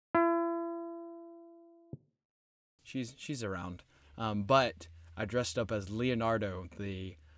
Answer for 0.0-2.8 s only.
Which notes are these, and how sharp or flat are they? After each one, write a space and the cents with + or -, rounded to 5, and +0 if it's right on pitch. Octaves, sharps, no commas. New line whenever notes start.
E4 +40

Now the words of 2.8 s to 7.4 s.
she's she's around, um, but I dressed up as Leonardo, the